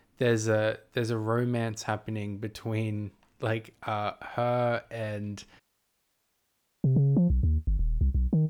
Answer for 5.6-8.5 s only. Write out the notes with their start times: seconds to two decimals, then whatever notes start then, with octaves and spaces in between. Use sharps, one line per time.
6.84 C3
6.96 C#3
7.17 F3
7.30 B1
7.43 D#2
7.67 G1
7.79 D#1
8.01 C2
8.14 B1
8.33 D#3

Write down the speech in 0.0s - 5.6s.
there's a there's a romance happening between like uh, her and